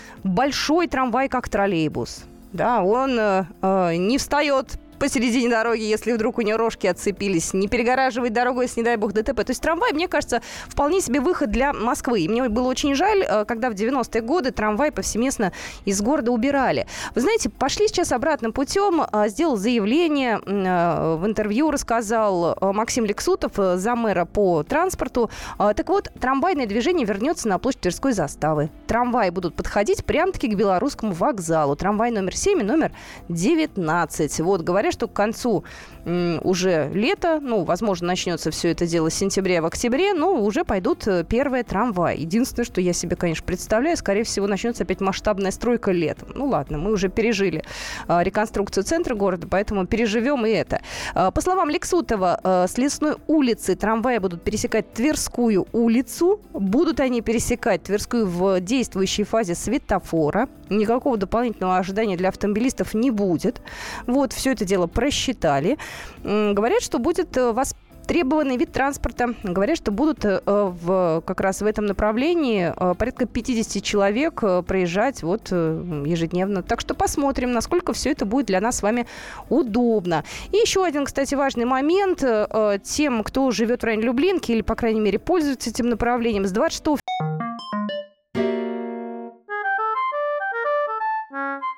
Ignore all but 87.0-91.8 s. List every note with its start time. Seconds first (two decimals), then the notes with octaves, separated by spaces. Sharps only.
87.08 F#5
87.20 D#3
87.40 A#3
87.59 C6
87.73 G#3
87.89 D5
88.35 A#3 F#4 G4 D5 E5
89.50 G#4
89.64 G5
89.78 A4
89.95 C6
90.12 D5
90.40 G5
90.53 A#4
90.65 D5
90.88 A4
91.00 A5
91.33 C#4
91.62 C6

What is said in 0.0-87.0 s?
большой трамвай, как троллейбус. Да, он не встает посередине дороги, если вдруг у нее рожки отцепились, не перегораживает дорогу, если, не дай бог, ДТП. То есть трамвай, мне кажется, вполне себе выход для Москвы. И мне было очень жаль, э, когда в 90-е годы трамвай повсеместно из города убирали. Вы знаете, пошли сейчас обратным путем, э, сделал заявление, э, в интервью рассказал Максим Лексутов, замэра по транспорту. Так вот, трамвайное движение вернется на площадь Тверской заставы. Трамваи будут подходить прямо-таки к белорусскому вокзалу. Трамвай номер 7 и номер 19. Вот, говорят, что к концу уже лето, ну, возможно, начнется все это дело с сентября в октябре, но уже пойдут э, первые трамваи. Единственное, что я себе, конечно, представляю, скорее всего, начнется опять масштабная стройка летом. Ну, ладно, мы уже пережили э, реконструкцию центра города, поэтому переживем и это. Э, по словам Лексутова, с Лесной улицы трамваи будут пересекать Тверскую улицу. Будут они пересекать Тверскую в действующей фазе светофора. Никакого дополнительного ожидания для автомобилистов не будет. Вот, все это дело просчитали. Говорят, что будет э, вас Требованный вид транспорта. Говорят, что будут э, в, как раз в этом направлении э, порядка 50 человек э, проезжать вот ежедневно. Так что посмотрим, насколько все это будет для нас с вами удобно. И еще один, кстати, важный момент. Тем, кто живет в районе Люблинки или, по крайней мере, пользуется этим направлением, с 26